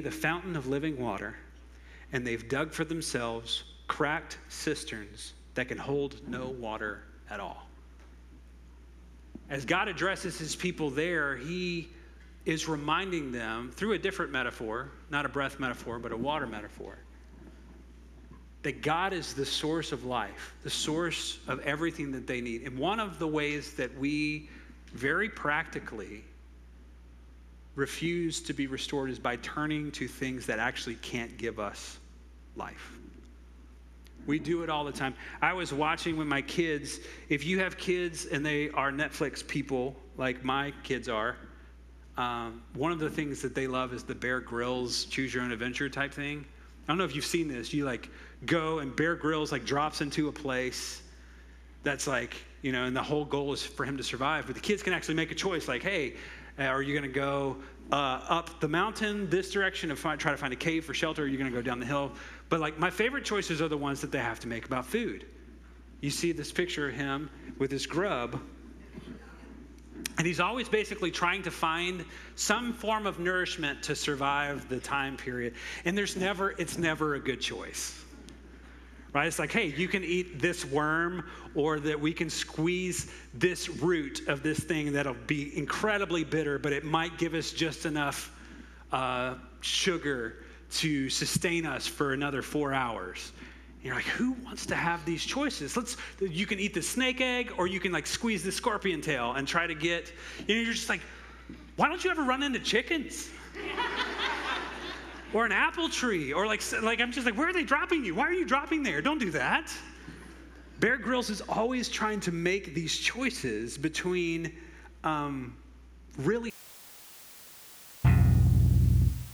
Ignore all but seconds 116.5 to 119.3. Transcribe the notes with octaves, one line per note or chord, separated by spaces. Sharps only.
B1 F2 G#2 B2